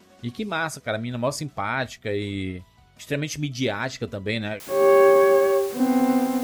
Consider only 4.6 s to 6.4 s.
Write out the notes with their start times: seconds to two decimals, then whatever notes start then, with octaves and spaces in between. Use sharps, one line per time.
4.71 G4 C#5
5.74 B3 C4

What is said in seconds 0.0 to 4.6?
E que massa, cara. A mina mó simpática e extremamente midiática também, né?